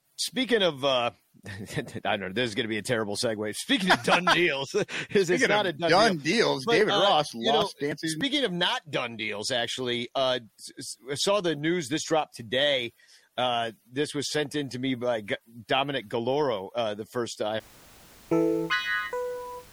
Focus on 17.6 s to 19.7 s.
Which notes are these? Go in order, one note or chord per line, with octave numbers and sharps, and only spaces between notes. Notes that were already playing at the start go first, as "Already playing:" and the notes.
E3 A4
C6 D#6 F#6 G#6 A#6 B6
B4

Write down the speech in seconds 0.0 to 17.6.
speaking of, uh, I don't know, this is going to be a terrible segue. Speaking of done deals, it's Speaking not of a done, done deal. deals, But, David uh, Ross lost know, dancing. Speaking of not done deals, actually, uh, I saw the news. This dropped today. Uh, this was sent in to me by G- Dominic Galoro. Uh, the first I